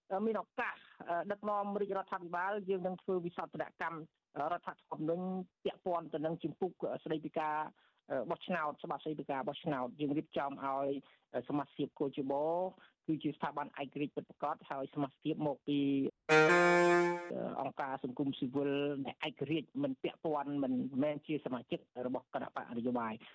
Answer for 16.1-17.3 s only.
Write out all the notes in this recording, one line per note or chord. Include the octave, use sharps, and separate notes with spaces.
D#3
F3